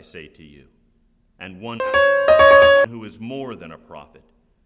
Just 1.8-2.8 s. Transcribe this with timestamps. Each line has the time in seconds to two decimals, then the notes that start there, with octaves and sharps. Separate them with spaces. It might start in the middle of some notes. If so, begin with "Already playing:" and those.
Already playing: C5
1.94 C#5
2.28 D#5
2.39 C#5
2.51 C#5
2.62 C#5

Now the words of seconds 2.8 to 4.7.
who is more than a prophet.